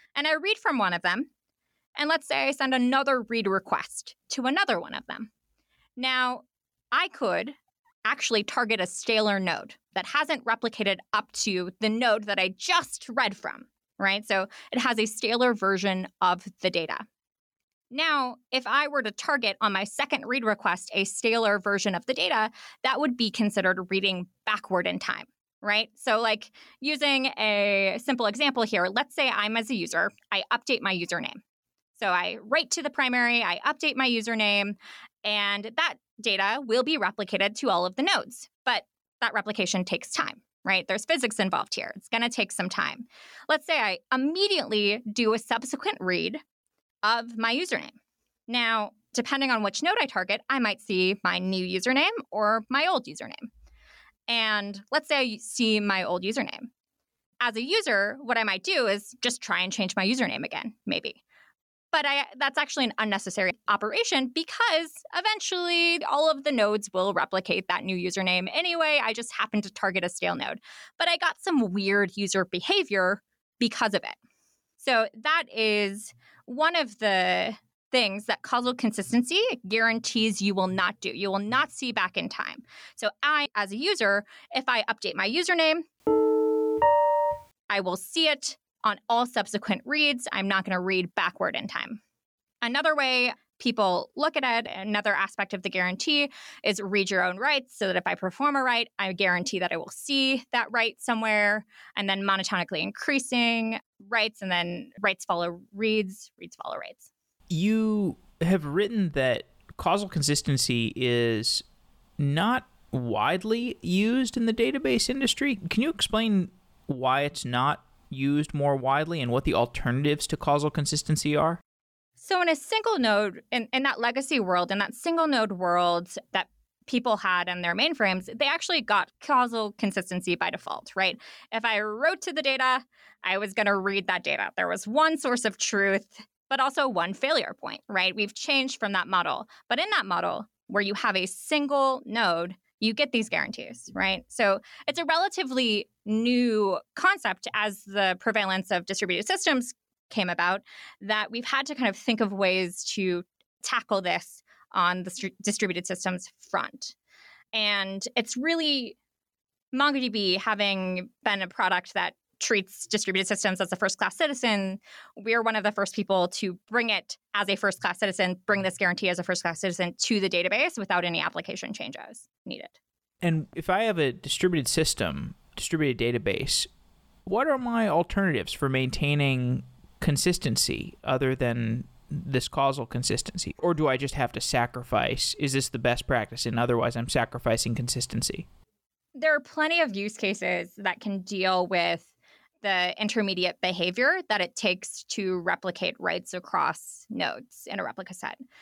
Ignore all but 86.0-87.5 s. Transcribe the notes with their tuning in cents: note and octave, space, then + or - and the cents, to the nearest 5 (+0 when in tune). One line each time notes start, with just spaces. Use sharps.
D#4 +0 A4 +0
D5 +0 A#5 +0